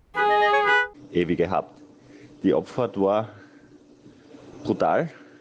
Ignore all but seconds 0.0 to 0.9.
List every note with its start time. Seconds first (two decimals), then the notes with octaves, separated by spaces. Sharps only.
0.16 G#4 B4
0.29 D#5
0.41 D#5
0.53 C#5
0.66 B4